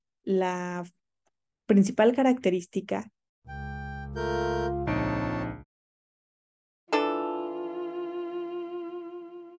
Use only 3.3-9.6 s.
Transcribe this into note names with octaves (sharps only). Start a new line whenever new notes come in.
C#2 G5
A3 F4 A#4 G6
A#1 F2 C4 D#4 C#5 A5 D7
E3 D4 F4 A4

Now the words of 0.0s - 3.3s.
la principal característica